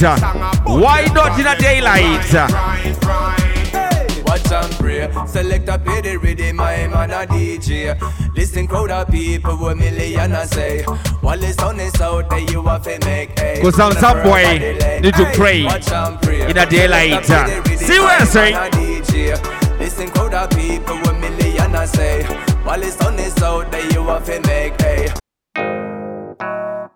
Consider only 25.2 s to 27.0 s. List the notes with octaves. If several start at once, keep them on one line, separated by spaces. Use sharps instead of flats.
G#1 F2 G#3 D#4
A2 F#3 D#5